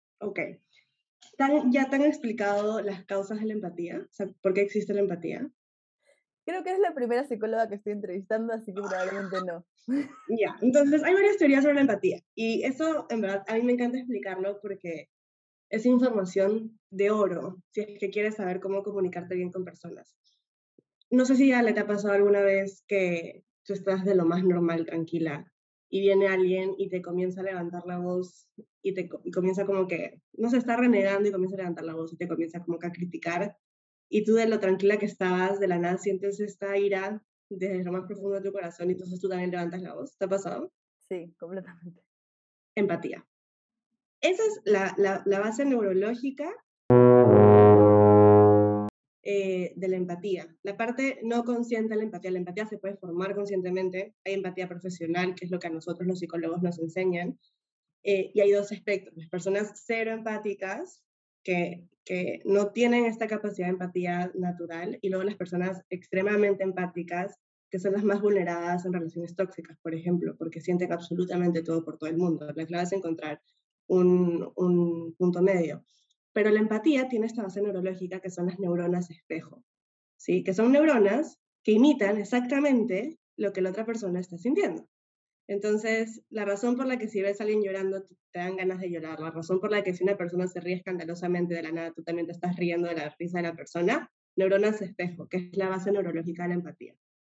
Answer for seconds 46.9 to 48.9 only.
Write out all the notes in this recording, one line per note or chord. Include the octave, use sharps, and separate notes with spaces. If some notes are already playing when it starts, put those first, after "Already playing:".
Already playing: B2
G#2
G#2